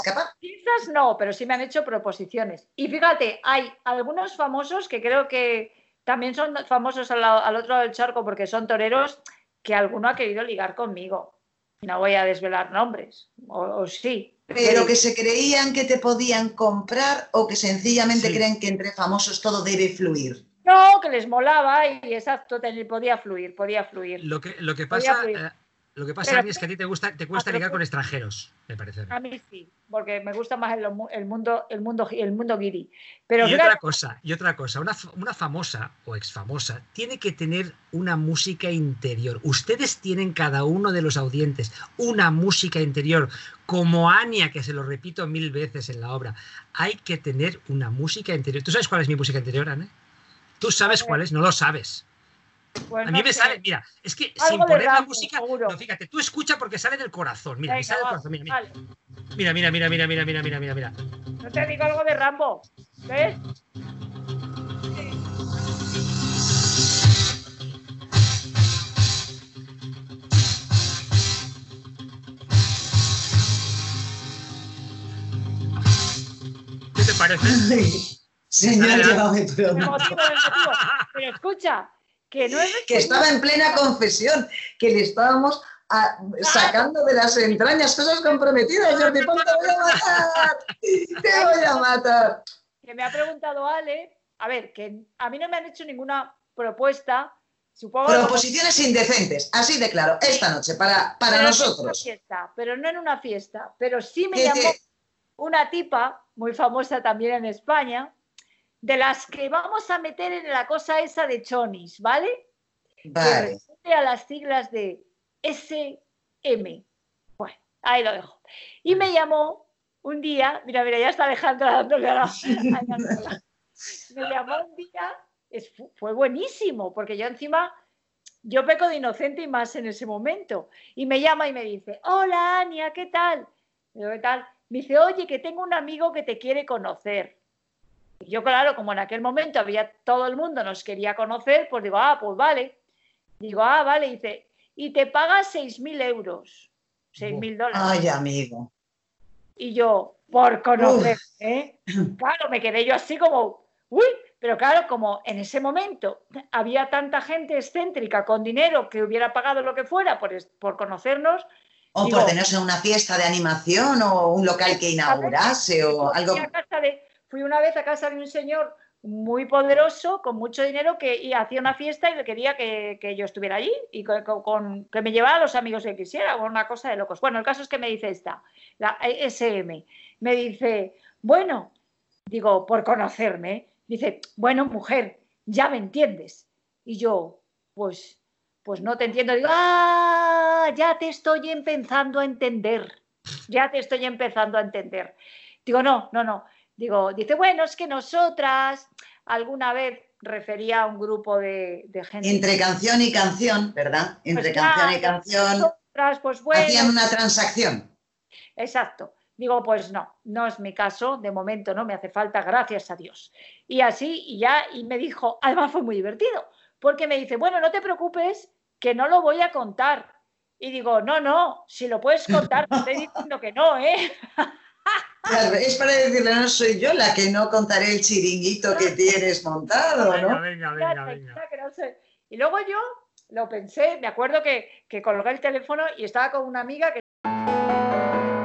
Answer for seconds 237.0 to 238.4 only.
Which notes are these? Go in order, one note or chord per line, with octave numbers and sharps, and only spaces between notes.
A2 A5
B3 G#5
A2 F#5
G#3 D5
A2 B4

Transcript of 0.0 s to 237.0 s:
escapar. Quizás no, pero sí me han hecho proposiciones. Y fíjate, hay algunos famosos que creo que también son famosos al, al otro lado del charco porque son toreros, que alguno ha querido ligar conmigo. No voy a desvelar nombres, o, o sí, Pero que se creían que te podían comprar o que sencillamente Sí. creen que entre famosos todo debe fluir. No, que les molaba y exacto, podía fluir, podía fluir. Lo que, lo que pasa, fluir. eh, lo que pasa Pero- es que a ti te gusta, te cuesta ligar con extranjeros, me parece. a mí. Sí, porque me gusta más el, mu- el mundo, el mundo, el mundo guiri. Pero y otra cosa, y otra cosa, una, una famosa o exfamosa tiene que tener una música interior. Ustedes tienen cada uno de los audientes una música interior, como Ania, que se lo repito mil veces en la obra. Hay que tener una música interior. ¿Tú sabes cuál es mi música interior, Ana? ¿Tú sabes cuál es? No lo sabes. Pues A no mí me sé. sale, mira, es que Algo sin poner la música, no, fíjate, tú escucha porque sale del corazón, mira, me sale del corazón, mira, mira, vale. mira, mira, mira, mira, mira, mira, mira, mira, mira. No te digo algo de Rambo. ¿Ves? ¿Qué te parece? Dale. llévame Me pronto. motivo, me motivo. Pero escucha, que no es Que estaba en plena confesión, que le estábamos a- sacando de las entrañas cosas comprometidas. Jordi te voy a matar. Te voy a matar. que me ha preguntado Ale, a ver, que a mí no me han hecho ninguna propuesta, supongo que Proposiciones indecentes, así de claro, esta noche, para, para pero no nosotros. fiesta, pero no en una fiesta, pero sí me Que llamó te- una tipa, muy famosa también en España, de las que vamos a meter en la cosa esa de chonis, ¿vale? Que Vale. responde a las siglas de SM. Bueno, ahí lo dejo. Y me llamó un día, mira, mira, ya está Alejandra dándole a la- a la- Me llamó un día, es- fu- fue buenísimo, porque yo encima, yo peco de inocente y más en ese momento. Y me llama y me dice, hola Ania, ¿qué tal? ¿qué tal? Me dice, oye, que tengo un amigo que te quiere conocer. Y yo, claro, como en aquel momento había todo el mundo nos quería conocer, pues digo, ah, pues vale. Digo, ah, vale, dice, y te paga 6.000 euros, 6.000 dólares. Ay, amigo. Y yo, por conocer, ¿eh? Claro, me quedé yo así como, uy, pero claro, como en ese momento había tanta gente excéntrica con dinero que hubiera pagado lo que fuera por, por conocernos, O Digo- por tenerse una fiesta de animación o un local que inaugurase o algo. fui, a casa de- fui una vez a casa de un señor muy poderoso, con mucho dinero, que hacía una fiesta y le quería que, yo estuviera allí y que me llevara a los amigos que quisiera, una cosa de locos. Bueno, el caso es que me dice esta, la SM, me dice, bueno, digo, por conocerme, dice, bueno, mujer, ya me entiendes. Y yo, pues, pues no te entiendo. Digo, ah, ya te estoy empezando a entender. Ya te estoy empezando a entender. Digo, no, no, no. Digo, dice, bueno, es que nosotras alguna vez refería a un grupo de, de gente. Entre canción y canción, ¿verdad? Entre Pues canción y canción nosotras, pues bueno. hacían una transacción. Exacto. Digo, pues no, no es mi caso, de momento no me hace falta, gracias a Dios. Y así, y ya, y me dijo, además fue muy divertido, porque me dice, bueno, no te preocupes, que no lo voy a contar. Y digo, no, no, si lo puedes contar, te estoy diciendo que no, ¿eh? Claro, Es para decirle, no soy yo la que no contaré el chiringuito que tienes montado, Venga, ¿no? venga, venga, venga. sé. Y luego yo lo pensé, me acuerdo que, que colgué el teléfono y estaba con una amiga que